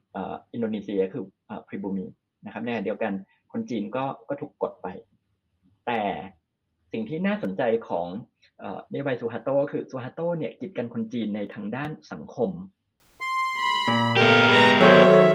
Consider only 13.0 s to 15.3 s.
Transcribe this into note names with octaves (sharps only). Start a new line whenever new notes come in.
C6
B5
A#2
A3 B3 G4 A#4 F5
G#3 B4 A#5
D#3 F#3 G#4 A4 C5 C#5 E5